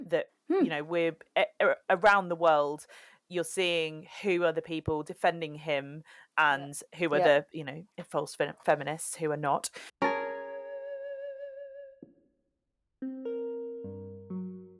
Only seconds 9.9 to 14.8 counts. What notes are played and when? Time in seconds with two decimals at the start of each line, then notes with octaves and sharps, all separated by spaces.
10.02 C#4 G#4 A#4 C#5 A5
13.02 C4
13.25 A#4
13.84 G2
14.30 F#3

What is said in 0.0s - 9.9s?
hmm. that hmm. you know we're around the world you're seeing who are the people defending him and yeah. who are yeah. the you know false feminists who are not